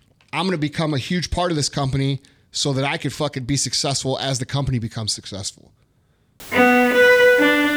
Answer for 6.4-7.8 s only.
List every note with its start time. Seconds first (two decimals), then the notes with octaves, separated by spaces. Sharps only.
6.53 B3
6.94 B4
7.39 D4